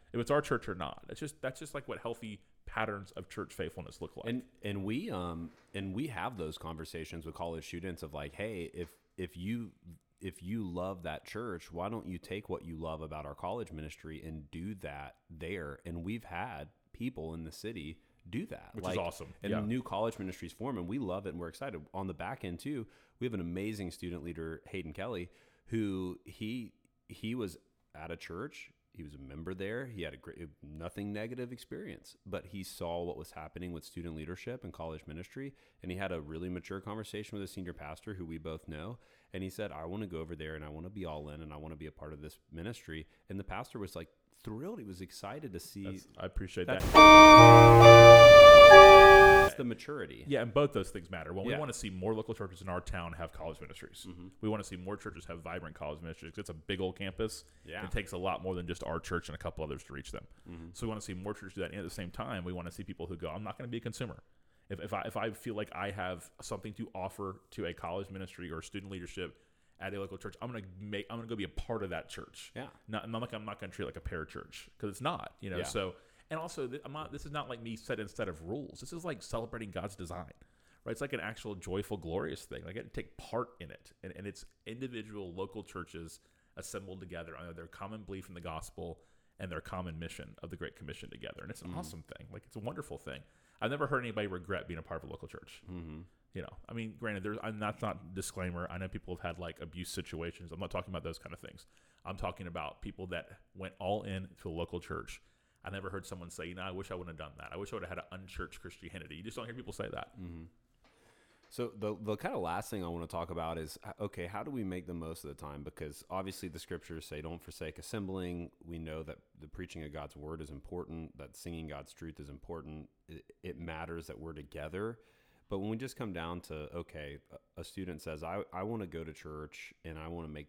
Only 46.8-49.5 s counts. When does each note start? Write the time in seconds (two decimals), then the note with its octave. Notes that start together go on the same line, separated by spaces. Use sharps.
46.95 D#4 D6
47.37 A#2
47.81 D5 D6
48.71 G4 G#5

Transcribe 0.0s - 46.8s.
if it's our church or not. That's just that's just like what healthy patterns of church faithfulness look like. and and we um and we have those conversations with college students of like hey if if you if you love that church why don't you take what you love about our college ministry and do that there and we've had people in the city do that Which is awesome. and Yeah. new college ministries form and we love it and we're excited on the back end too we have an amazing student leader hayden kelly who he he was at a church he was a member there. He had a great nothing negative experience but he saw what was happening with student leadership and college ministry and he had a really mature conversation with a senior pastor who we both know and he said i want to go over there and i want to be all in and i want to be a part of this ministry and the pastor was like thrilled he was excited to see I appreciate that's that.